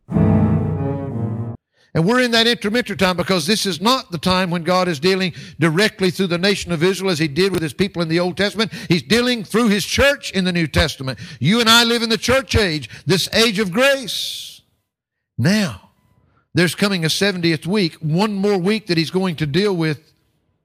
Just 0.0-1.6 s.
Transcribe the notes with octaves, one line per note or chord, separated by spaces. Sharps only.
C#2 G2 B2 D#3 E3 A3
C#3
G#1 A#2